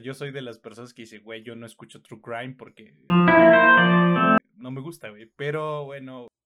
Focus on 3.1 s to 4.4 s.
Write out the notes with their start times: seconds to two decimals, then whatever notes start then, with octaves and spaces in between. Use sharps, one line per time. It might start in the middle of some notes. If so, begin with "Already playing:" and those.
Already playing: F3
3.28 E4
3.39 A#3
3.53 C5
3.77 F3 D5
4.16 A3 C4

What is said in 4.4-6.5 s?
no me gusta, güey. Pero bueno,